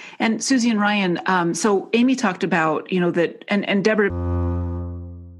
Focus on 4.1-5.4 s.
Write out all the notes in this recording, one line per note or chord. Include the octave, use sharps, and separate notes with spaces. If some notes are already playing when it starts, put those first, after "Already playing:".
Already playing: F2